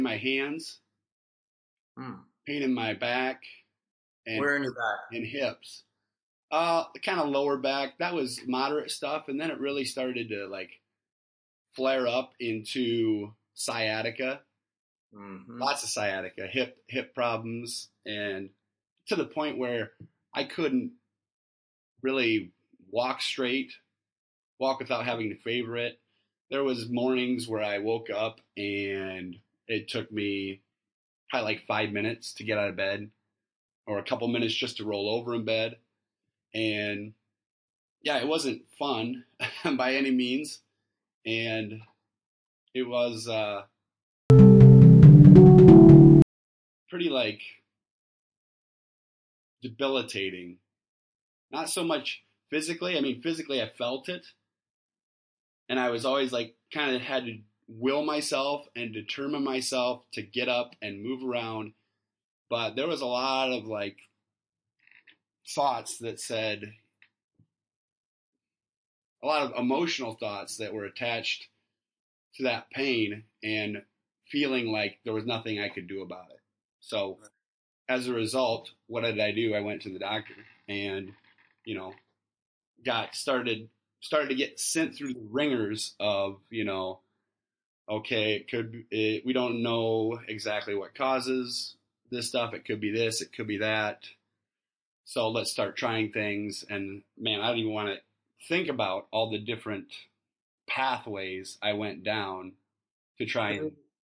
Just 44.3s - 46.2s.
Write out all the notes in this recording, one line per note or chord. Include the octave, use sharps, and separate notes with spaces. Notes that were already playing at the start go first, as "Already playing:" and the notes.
Already playing: C3 A4
G3
C3
E3
D3
F#3
F#4
D3
F#4
A3 E4
D3